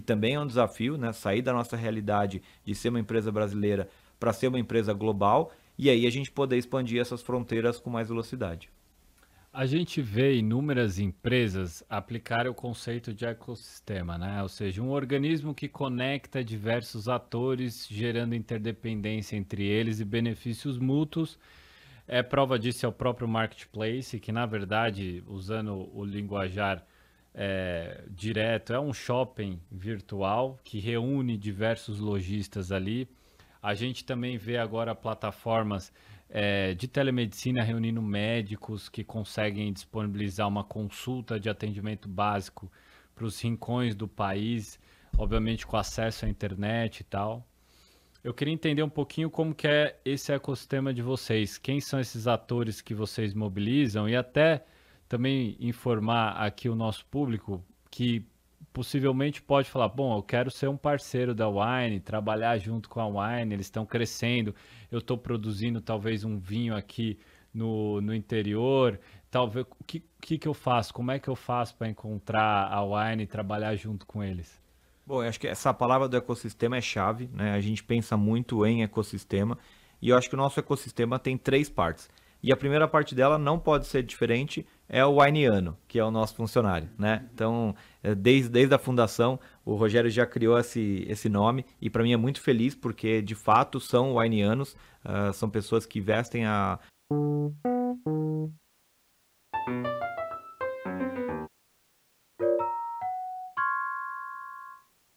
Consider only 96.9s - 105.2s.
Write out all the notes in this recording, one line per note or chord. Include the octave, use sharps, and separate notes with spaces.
D3
B3
D#3
A5
B2
D5
F5
E5
E6
C5
F#2
C4
B3
D#2
F4 A#4 C#5 D5
A#5 E6
F#5
C6 C#6 F6 G#6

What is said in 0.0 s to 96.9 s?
também é um desafio, né? sair da nossa realidade de ser uma empresa brasileira para ser uma empresa global, e aí a gente poder expandir essas fronteiras com mais velocidade. A gente vê inúmeras empresas aplicar o conceito de ecossistema, né? ou seja, um organismo que conecta diversos atores, gerando interdependência entre eles e benefícios mútuos é prova disso é o próprio marketplace, que na verdade, usando o linguajar é, direto, é um shopping virtual que reúne diversos lojistas ali. A gente também vê agora plataformas é, de telemedicina reunindo médicos que conseguem disponibilizar uma consulta de atendimento básico para os rincões do país, obviamente com acesso à internet e tal. Eu queria entender um pouquinho como que é esse ecossistema de vocês. Quem são esses atores que vocês mobilizam e até também informar aqui o nosso público que possivelmente pode falar, bom, eu quero ser um parceiro da Wine, trabalhar junto com a Wine, eles estão crescendo, eu estou produzindo talvez um vinho aqui no, no interior, talvez, o que, que, que eu faço? Como é que eu faço para encontrar a Wine e trabalhar junto com eles? Bom, eu acho que essa palavra do ecossistema é chave, né? A gente pensa muito em ecossistema e eu acho que o nosso ecossistema tem três partes. E a primeira parte dela não pode ser diferente, é o Wainiano, que é o nosso funcionário, né? Então, é, desde, desde a fundação, o Rogério já criou esse, esse nome e para mim é muito feliz porque de fato são Wainianos, uh, são pessoas que vestem a,